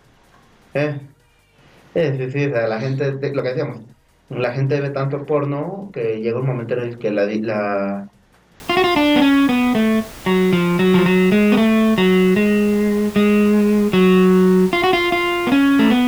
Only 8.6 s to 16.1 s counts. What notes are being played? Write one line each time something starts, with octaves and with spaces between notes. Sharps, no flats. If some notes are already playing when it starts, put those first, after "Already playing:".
F4
F#4
F4
D4
B3
C#4
B3
A3
F#3
F3
F#3
F3
F#3
G#3
B3
A3
F#3
G#3
G#3
F#3
F4
F#4
F4
F4
B3
C#4
A3
B3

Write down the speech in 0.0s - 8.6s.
eh, eh, sí, sí, o sea, la gente, lo que decíamos, la gente ve tanto porno que llega un momento en el que la, la,